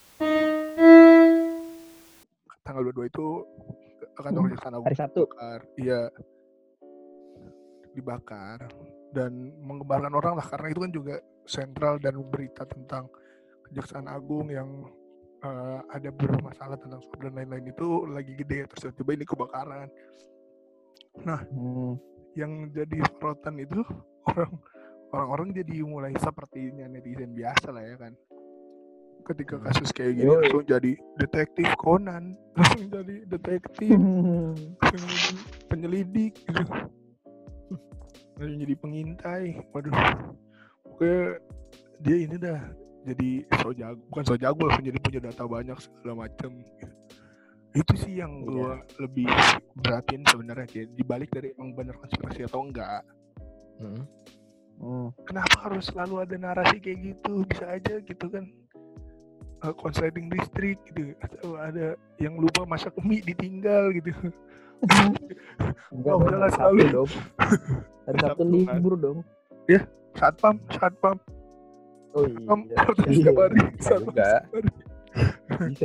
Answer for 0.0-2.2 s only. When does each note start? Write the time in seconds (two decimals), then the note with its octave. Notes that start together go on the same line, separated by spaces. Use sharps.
0.21 D#4
0.78 E4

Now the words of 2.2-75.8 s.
tanggal 22 itu kantor kejaksaan agung Hari Sabtu. dibakar iya dibakar dan menggembarkan orang lah karena itu kan juga sentral dan berita tentang kejaksaan agung yang eh, ada beberapa masalah tentang suap dan lain-lain itu lagi gede terus tiba-tiba ini kebakaran Hmm. yang jadi sorotan itu orang orang-orang jadi mulai sepertinya netizen biasa lah ya kan ketika Hmm. kasus kayak gini Yoi. langsung jadi detektif Conan langsung jadi detektif penyelidik gitu langsung jadi pengintai waduh pokoknya dia ini dah jadi so jago bukan so jago langsung jadi punya data banyak segala macam itu sih yang Iya. gua lebih beratin sebenarnya kayak dibalik dari emang bener konspirasi atau enggak Mm. Hmm. kenapa harus selalu ada narasi kayak gitu bisa aja gitu kan uh, konsleting listrik gitu atau ada yang lupa masak mie ditinggal gitu Enggak, Oh, dong, udahlah, selalu. dong. Hari Sabtu libur dong. satpam satpam Oh iya. harus Iya. satpam juga. Bisa sih. bisa